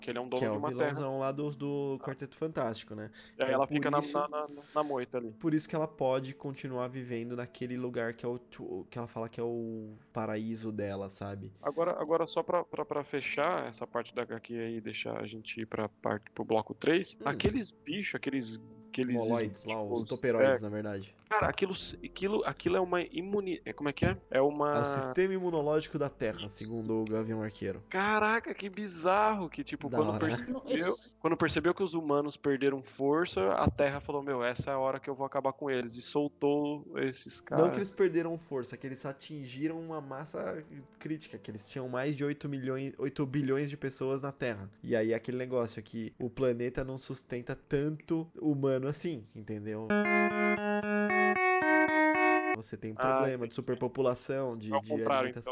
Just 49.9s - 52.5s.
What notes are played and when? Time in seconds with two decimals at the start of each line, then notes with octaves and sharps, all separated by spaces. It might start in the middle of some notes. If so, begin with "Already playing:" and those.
Already playing: G#3
50.05 F4
50.31 G#3
50.57 G#3
50.83 G#3
51.10 F#4
51.36 F#4
51.62 D#4
51.88 D#4
52.15 F#4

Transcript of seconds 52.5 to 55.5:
Você tem um Ah, problema de superpopulação, de, É o de contrário, alimentação.